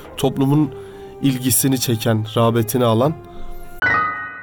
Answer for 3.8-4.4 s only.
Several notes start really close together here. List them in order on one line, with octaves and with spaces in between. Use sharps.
F#6 B6 A#6 D#6